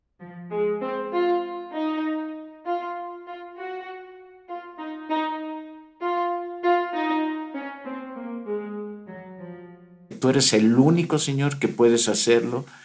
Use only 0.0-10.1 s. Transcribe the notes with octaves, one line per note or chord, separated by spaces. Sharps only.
F3
G#3
C4
F4
D#4
F4
F4
F#4
F4
D#4
D#4
F4
F4
D#4
C#4
C4
A#3
G#3
F#3
F3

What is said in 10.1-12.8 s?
tú eres el único, Señor, que puedes hacerlo.